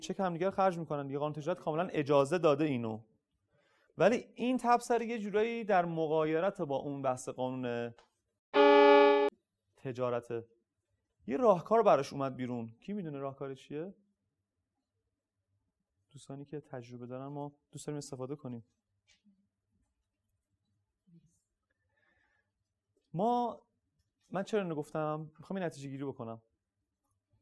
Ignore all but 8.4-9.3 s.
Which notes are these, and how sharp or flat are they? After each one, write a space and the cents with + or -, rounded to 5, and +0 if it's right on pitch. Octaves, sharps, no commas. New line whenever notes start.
D4 -40 G#4 +0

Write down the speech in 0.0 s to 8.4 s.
چک هم دیگه خرج می‌کنن دیگه. قانون تجارت کاملا اجازه داده اینو. ولی این تبصره یه جورایی در مقایرت با اون بحث قانون